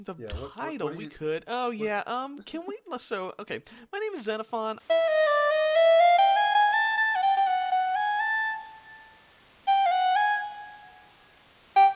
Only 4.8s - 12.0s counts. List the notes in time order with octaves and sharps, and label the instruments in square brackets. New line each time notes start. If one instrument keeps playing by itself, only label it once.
[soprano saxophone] E5
D#5
D5
D#5
E5
F5
G5
G#5
G#5
A5
A5
F#5
G5
G5
F#5
F#5
G#5
A5
G5
F5
F#5
G#5
G5